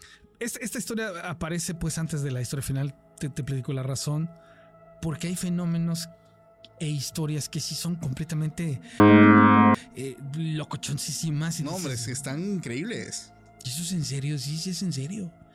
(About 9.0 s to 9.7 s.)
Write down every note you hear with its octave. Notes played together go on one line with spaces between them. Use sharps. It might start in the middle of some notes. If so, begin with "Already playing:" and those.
Already playing: G#2 D#4
A3
C4
C4
A3